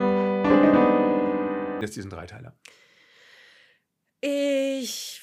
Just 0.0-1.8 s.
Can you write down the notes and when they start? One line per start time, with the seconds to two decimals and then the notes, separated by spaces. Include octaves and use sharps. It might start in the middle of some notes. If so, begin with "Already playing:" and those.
Already playing: G3 B3
0.44 D4
0.50 G#3 C4
0.63 D#4
0.73 B3 D4